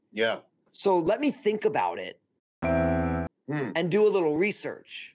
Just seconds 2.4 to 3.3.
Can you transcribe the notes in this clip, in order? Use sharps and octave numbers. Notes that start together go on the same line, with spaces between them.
E2 C4 E5 D7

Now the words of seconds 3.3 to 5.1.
Hmm. and do a little research.